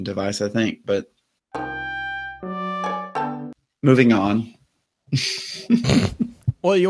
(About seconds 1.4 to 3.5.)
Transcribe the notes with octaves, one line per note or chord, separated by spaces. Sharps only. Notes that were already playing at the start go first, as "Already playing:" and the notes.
C2 D#3 F3 G5
F#3 D5
C#5 G#5
D3 B3 D4 A4 G5 A5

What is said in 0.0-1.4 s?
device, I think. But